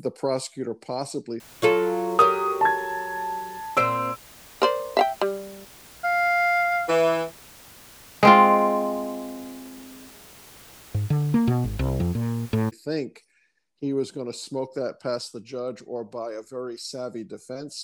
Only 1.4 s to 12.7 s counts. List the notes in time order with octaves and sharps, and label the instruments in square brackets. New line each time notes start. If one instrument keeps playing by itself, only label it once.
[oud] F#3 F4 A4
[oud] F#3 G4 A#4 [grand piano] D#6
[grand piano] A5 G#6
[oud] A#2 C4 C5 [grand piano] E6 D7
[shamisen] A#4 C5 D5
E5 F5 G5
G3
[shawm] F5
[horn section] E3
[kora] G#3 C4 F4
[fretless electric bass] G#2
D3
A#3
B2
G#1
C2
F2
A#2
A2